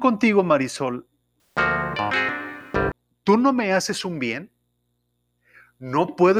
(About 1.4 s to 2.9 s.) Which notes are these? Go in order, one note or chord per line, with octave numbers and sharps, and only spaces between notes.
D2 F3 A#3 F#4
G#2 D5
C4 F#4 G#4
D4
G1 C2 G3